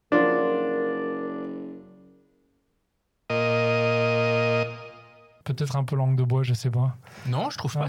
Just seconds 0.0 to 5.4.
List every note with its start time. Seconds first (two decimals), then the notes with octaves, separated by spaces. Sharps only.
0.12 F#1 F3 F#3 D4 F4 A#4
3.30 A#2 D#5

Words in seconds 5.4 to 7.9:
Peut-être un peu langue de bois, je sais pas. Non, je trouve pas.